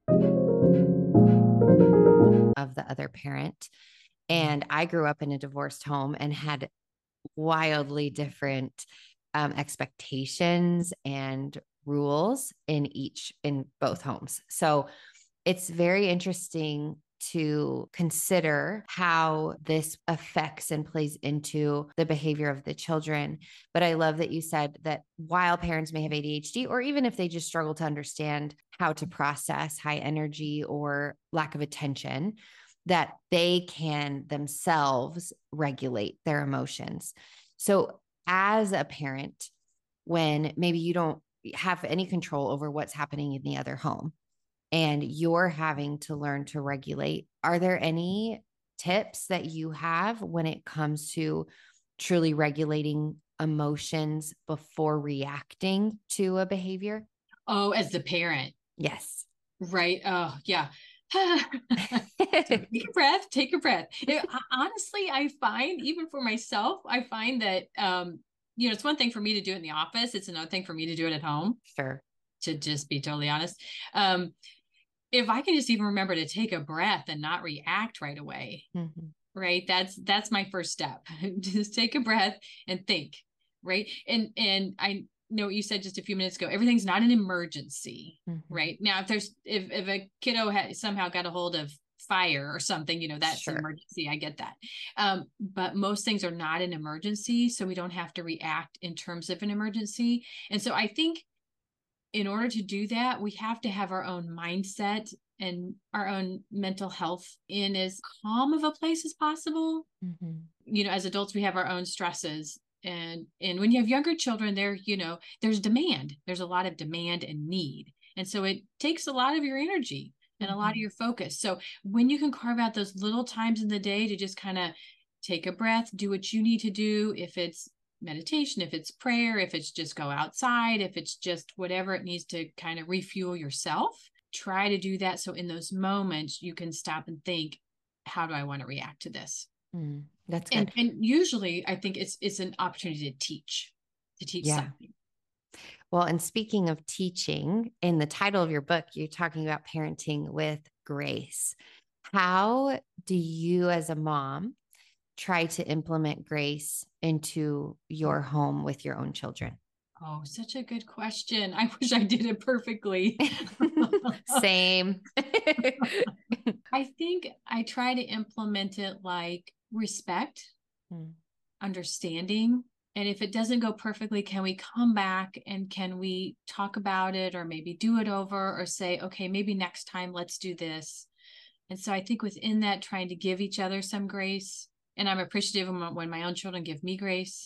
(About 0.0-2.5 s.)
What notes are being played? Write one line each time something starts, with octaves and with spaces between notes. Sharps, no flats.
C3 F3 G#3 D#5
C#5
C5
A#4
F2 C#3 F#3 C5
A#2 F3 G#3
A#4
F2 D#3 F#3 C5
A#4
G#4
A#4
A#2 G#3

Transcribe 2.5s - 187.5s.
of the other parent. And I grew up in a divorced home and had wildly different um, expectations and rules in each in both homes so it's very interesting to consider how this affects and plays into the behavior of the children. But I love that you said that while parents may have ADHD, or even if they just struggle to understand how to process high energy or lack of attention, that they can themselves regulate their emotions. So, as a parent, when maybe you don't have any control over what's happening in the other home and you're having to learn to regulate, are there any tips that you have when it comes to truly regulating emotions before reacting to a behavior? Oh, as the parent. Yes. Right. Oh, yeah. take a breath take a breath it, honestly i find even for myself i find that um you know it's one thing for me to do it in the office it's another thing for me to do it at home sure to just be totally honest um if i can just even remember to take a breath and not react right away mm-hmm. right that's that's my first step just take a breath and think right and and i know what you said just a few minutes ago everything's not an emergency mm-hmm. right now if there's if, if a kiddo has somehow got a hold of fire or something you know that's sure. an emergency i get that um, but most things are not an emergency so we don't have to react in terms of an emergency and so i think in order to do that we have to have our own mindset and our own mental health in as calm of a place as possible. Mm-hmm. You know, as adults, we have our own stresses. And and when you have younger children, there, you know, there's demand. There's a lot of demand and need. And so it takes a lot of your energy and a lot of mm-hmm. your focus. So when you can carve out those little times in the day to just kind of take a breath, do what you need to do, if it's meditation, if it's prayer, if it's just go outside, if it's just whatever it needs to kind of refuel yourself, try to do that. So in those moments, you can stop and think, how do I want to react to this? Mm, that's good. And, and, usually I think it's it's an opportunity to teach, to teach yeah. something. Well, and speaking of teaching, in the title of your book, you're talking about parenting with grace. How do you, as a mom, try to implement grace into your home with your own children? Oh, such a good question. I wish I did it perfectly. Same. I think I try to implement it like respect, hmm. understanding. And if it doesn't go perfectly, can we come back and can we talk about it or maybe do it over or say, okay, maybe next time let's do this. And so I think within that, trying to give each other some grace and I'm appreciative when my own children give me grace